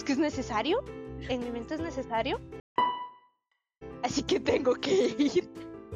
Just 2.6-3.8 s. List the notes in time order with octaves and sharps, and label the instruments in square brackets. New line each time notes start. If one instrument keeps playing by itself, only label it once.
[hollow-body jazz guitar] B5